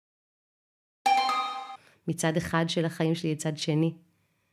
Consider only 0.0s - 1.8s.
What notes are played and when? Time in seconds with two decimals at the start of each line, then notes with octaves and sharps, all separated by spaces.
1.06 G5
1.17 C6
1.29 D#6